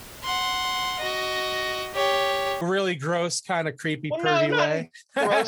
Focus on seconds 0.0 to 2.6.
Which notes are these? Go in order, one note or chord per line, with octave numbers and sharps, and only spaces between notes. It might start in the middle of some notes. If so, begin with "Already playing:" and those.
F#5 C6
F#4 D#5
G4 C#5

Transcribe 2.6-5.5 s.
really gross, kind of creepy, Well, no, pervy not way. gross,